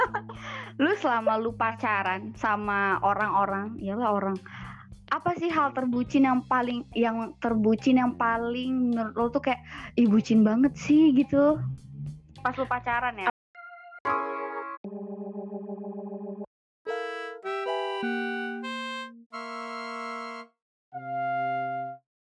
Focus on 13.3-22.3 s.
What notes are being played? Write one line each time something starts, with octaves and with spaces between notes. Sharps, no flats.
F5
C#4 E4 G#4 A#4 C#5 C6 D#6
G3 G#3
E4 A4 A#4 F5
G4 E5
B4 E5 G#5 B5
A#3 F#5
C5
A#3 E5 C6 C#6 E6 F6
C3 F5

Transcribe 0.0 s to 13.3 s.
lu selama lu pacaran sama orang-orang ya lah orang apa sih hal terbucin yang paling yang terbucin yang paling menurut lo tuh kayak ih bucin banget sih gitu? Pas lu pacaran ya?